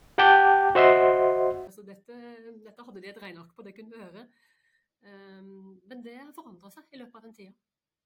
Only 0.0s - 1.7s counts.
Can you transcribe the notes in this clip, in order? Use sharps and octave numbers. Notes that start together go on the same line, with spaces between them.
G4 F#5 G5 A5 D6 G6
F#4 C5 D#5 E5 F#5 C6